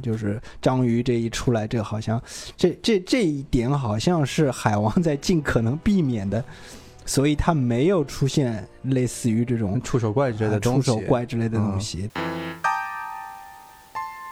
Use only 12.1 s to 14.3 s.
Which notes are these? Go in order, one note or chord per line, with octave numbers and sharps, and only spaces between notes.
F2 E3
G5 A5 A#5 D6 D#6 G6
A5 C6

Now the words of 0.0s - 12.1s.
就是章鱼这一出来，这好像这这这一点好像是海王在尽可能避免的，所以它没有出现类似于这种触手怪之类的啊东西，触手怪之类的东嗯西。